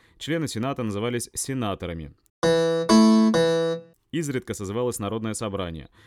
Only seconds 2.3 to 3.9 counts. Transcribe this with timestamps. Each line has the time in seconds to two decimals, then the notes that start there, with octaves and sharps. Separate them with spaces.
2.43 E3
2.89 A3 E4
3.34 E3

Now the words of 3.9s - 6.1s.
Изредка созывалось народное собрание.